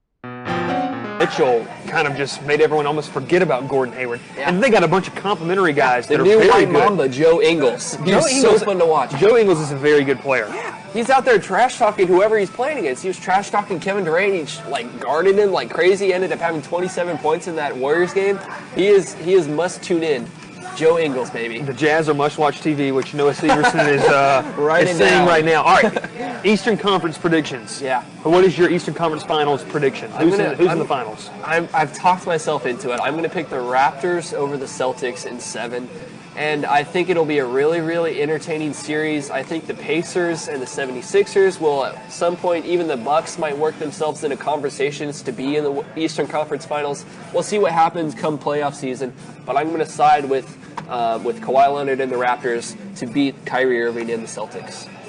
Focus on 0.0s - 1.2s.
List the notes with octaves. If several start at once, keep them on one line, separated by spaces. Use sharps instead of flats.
B2
G#1 B2 F3 G5
C4 C#4 D5 F#5
A#2
G#3